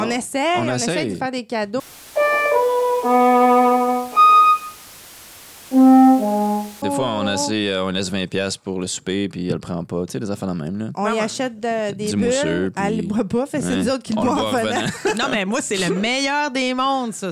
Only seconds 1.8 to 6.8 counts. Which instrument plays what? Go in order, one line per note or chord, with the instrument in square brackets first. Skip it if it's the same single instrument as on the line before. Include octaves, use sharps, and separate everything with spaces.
[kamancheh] D5
B4
B3
D#6
[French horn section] C4
G#3